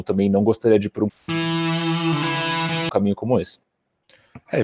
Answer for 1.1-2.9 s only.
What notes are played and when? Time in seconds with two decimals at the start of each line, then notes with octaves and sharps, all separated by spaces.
1.29 E3
2.12 D3
2.22 E3
2.69 E3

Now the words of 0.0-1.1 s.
também não gostaria de ir por um